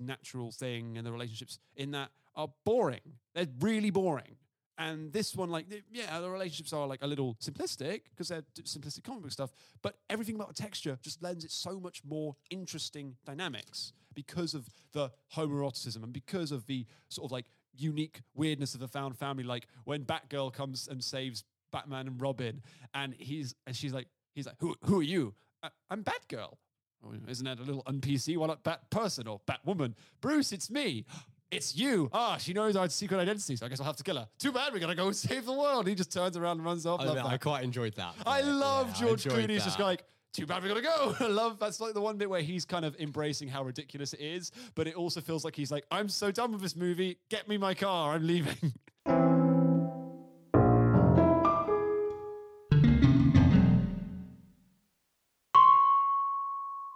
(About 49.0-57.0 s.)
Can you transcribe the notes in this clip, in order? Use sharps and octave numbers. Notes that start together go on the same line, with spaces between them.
E3 C4 C#4 E4
A#1
F1
E4
D6
G#4
D3
C#2 A#3
C3 C#4
D#2
F1 E2 C3 B3
E1 F#3 G#3
C6 C#6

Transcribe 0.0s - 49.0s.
natural thing and the relationships in that are boring. They're really boring. And this one like yeah the relationships are like a little simplistic because they're simplistic comic book stuff but everything about the texture just lends it so much more interesting dynamics because of the homoeroticism and because of the sort of like unique weirdness of the found family. Like when batgirl comes and saves Batman and Robin, and he's and she's like, he's like, who who are you? "Uh, I'm Batgirl. Oh, isn't that a little un-PC? Why not Bat person or Batwoman? Bruce, it's me. It's you. Ah, she knows our secret identity, so I guess I'll have to kill her. Too bad, we gotta go save the world. He just turns around and runs off. I, Love admit, I quite enjoyed that. I bit. love Yeah, George enjoyed Clooney. He's just like, too bad we gotta go. I love that's like the one bit where he's kind of embracing how ridiculous it is, but it also feels like he's like, I'm so done with this movie. Get me my car. I'm leaving.